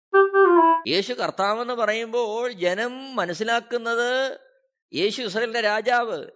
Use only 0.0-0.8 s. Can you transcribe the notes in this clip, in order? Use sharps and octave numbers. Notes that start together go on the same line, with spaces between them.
G4
G4
F4
E4